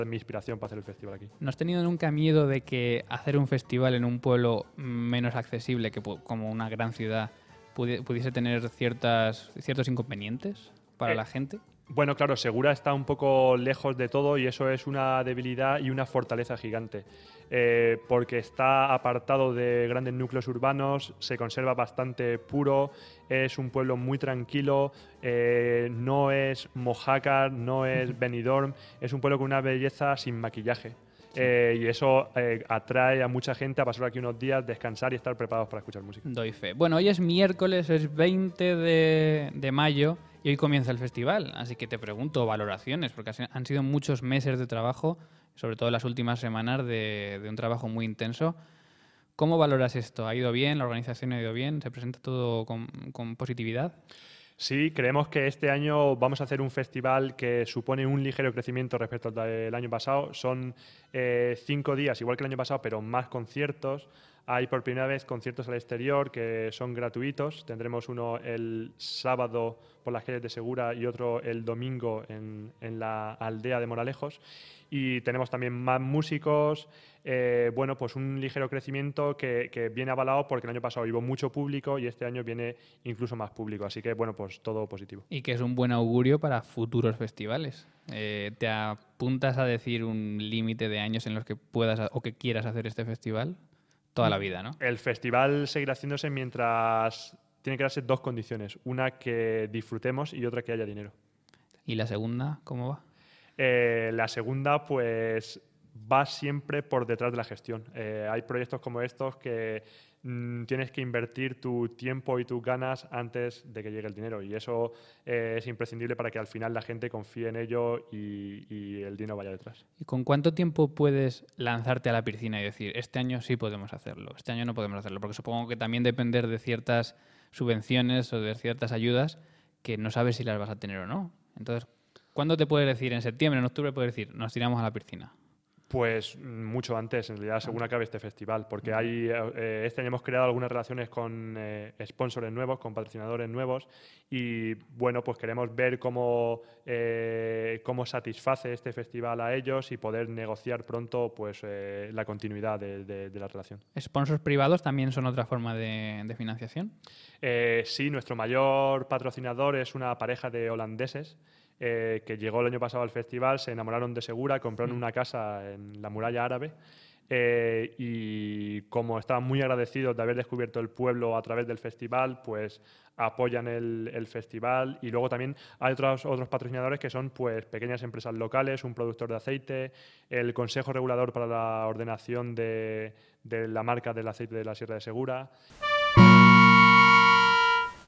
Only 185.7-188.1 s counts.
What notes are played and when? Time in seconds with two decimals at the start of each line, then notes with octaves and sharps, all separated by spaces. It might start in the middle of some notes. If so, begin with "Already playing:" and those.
185.83 D5
186.17 A#2 F#3 A#3 A#4 B5 C#6